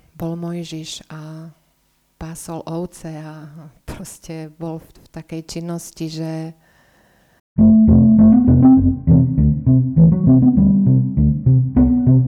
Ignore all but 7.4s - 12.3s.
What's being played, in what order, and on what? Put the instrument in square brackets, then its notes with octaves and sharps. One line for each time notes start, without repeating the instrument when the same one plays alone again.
[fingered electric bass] F#1 A3
E2 C3 A3
F#1 A3
B3
E2 C3 B3
C4
F#1
E2 C3
D2
C3
D2 E3
F#3
C3 C4
B3
D2 G3
C3
D2
C3
C2 B3
C3